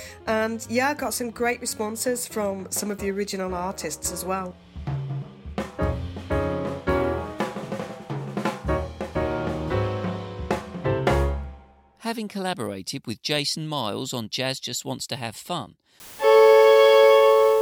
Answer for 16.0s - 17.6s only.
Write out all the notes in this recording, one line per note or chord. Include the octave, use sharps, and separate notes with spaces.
A4 C#5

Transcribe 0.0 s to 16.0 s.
And yeah, I got some great responses from some of the original artists as well. Having collaborated with Jason Miles on Jazz Just Wants to Have Fun,